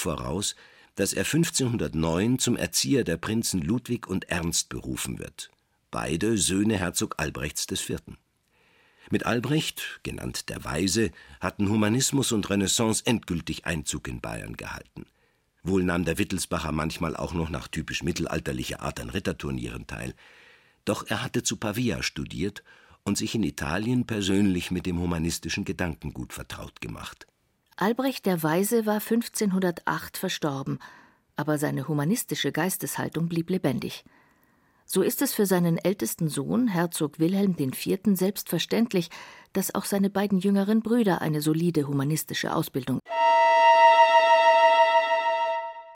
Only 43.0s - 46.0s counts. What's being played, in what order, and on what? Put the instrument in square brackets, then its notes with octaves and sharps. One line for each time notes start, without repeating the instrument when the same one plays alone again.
[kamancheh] E5 A#5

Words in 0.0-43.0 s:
voraus, dass er 1509 zum Erzieher der Prinzen Ludwig und Ernst berufen wird, beide Söhne Herzog Albrechts IV. Mit Albrecht, genannt der Weise, hatten Humanismus und Renaissance endgültig Einzug in Bayern gehalten. Wohl nahm der Wittelsbacher manchmal auch noch nach typisch mittelalterlicher Art an Ritterturnieren teil, doch er hatte zu Pavia studiert und sich in Italien persönlich mit dem humanistischen Gedankengut vertraut gemacht. Albrecht der Weise war 1508 verstorben, aber seine humanistische Geisteshaltung blieb lebendig. So ist es für seinen ältesten Sohn, Herzog Wilhelm IV., selbstverständlich, dass auch seine beiden jüngeren Brüder eine solide humanistische Ausbildung